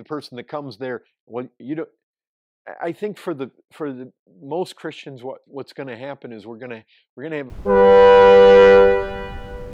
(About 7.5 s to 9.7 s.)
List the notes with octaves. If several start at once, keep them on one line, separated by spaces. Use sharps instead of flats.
G3 B4